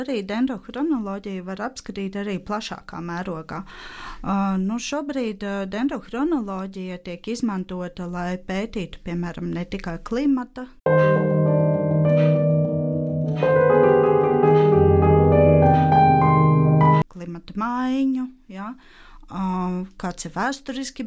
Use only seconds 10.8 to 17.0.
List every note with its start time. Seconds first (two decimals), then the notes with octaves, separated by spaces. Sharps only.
10.86 D#3 C5
11.01 G3
11.16 D#3 C5
11.31 D#3
11.45 D4 D5
11.60 D#3
11.75 D#3
11.91 D#3
12.05 B3 D5
12.20 D#3
12.35 D#3 D5
12.49 D#3
12.65 D#3
12.79 B3
12.94 D#4
13.09 D#3
13.24 D3
13.39 F3 C5
13.54 D3 B4
13.69 B3 G#4
13.83 F3 G4
13.99 B3 G#4
14.13 D3
14.23 B3 G4
14.42 D#3 G#4
14.58 G3
14.72 F2 G4
14.88 F2
15.02 D#3 G#4
15.17 B3
15.32 B3 D5
15.46 D#3
15.62 C3 G5
15.77 C3
15.91 G#3 G5
16.06 C3
16.21 D#3 C6
16.37 D#3
16.51 C3
16.66 D#3
16.81 G#3 B5